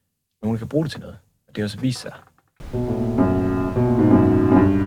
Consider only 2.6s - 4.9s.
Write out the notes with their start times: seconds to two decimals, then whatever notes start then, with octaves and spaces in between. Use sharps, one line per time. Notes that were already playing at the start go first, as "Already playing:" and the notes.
2.73 B2
2.88 A2
2.96 A#2
3.18 F#2
3.76 B2
3.87 A#2
3.98 G#2
4.11 F#2
4.51 F#2
4.56 G2